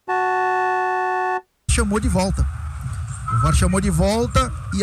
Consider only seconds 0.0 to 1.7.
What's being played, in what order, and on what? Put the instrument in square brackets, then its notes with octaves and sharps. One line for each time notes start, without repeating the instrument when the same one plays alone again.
[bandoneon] F#4 A5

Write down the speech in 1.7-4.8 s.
chamou de volta. O VAR chamou de volta e